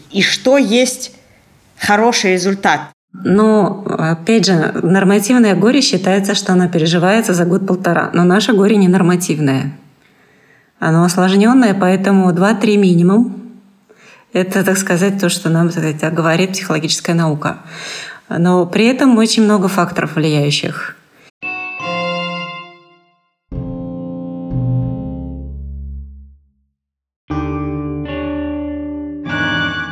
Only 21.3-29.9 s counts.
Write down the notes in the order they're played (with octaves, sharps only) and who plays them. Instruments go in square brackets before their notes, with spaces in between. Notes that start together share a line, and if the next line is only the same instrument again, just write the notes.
[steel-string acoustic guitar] D#4 [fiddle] F#4 [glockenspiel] E7
[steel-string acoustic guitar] D#3 F3 [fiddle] F5 [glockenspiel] C6
[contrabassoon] F2 [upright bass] A#2 D3
[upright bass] B2 A#3
C#2
[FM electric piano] D#2 G4 [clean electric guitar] D3
[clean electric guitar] D4 C#5
[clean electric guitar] E2 G#2 D4 [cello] D#3 C#4 [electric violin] D6 F#6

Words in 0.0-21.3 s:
И что есть хороший результат? Но, опять же, нормативное горе считается, что оно переживается за год-полтора. Но наше горе не нормативное. Оно осложненное, поэтому 2-3 минимум. Это, так сказать, то, что нам так сказать, говорит психологическая наука. Но при этом очень много факторов влияющих.